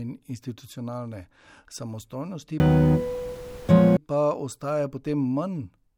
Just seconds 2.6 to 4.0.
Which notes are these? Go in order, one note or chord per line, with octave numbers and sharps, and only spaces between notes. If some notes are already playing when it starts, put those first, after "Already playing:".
Already playing: D#2 D#3 F#3 B3 B4
A#2 F3 G#3 B3 C#5